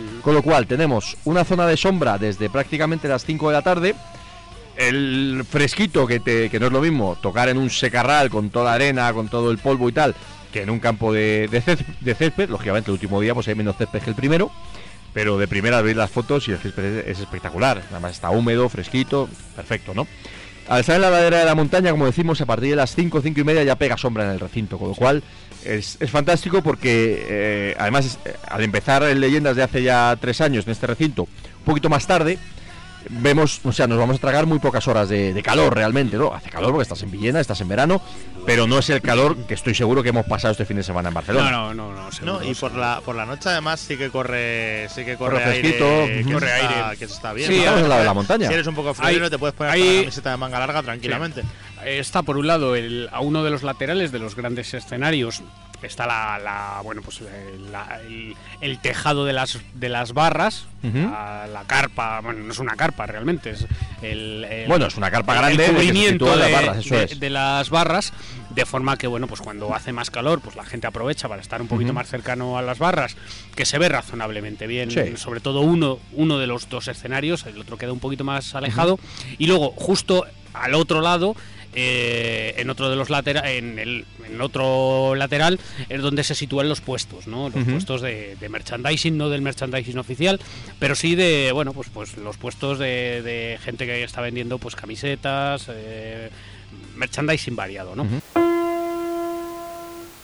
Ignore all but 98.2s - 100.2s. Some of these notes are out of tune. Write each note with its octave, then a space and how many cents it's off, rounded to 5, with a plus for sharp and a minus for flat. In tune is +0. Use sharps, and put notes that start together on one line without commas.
F4 -45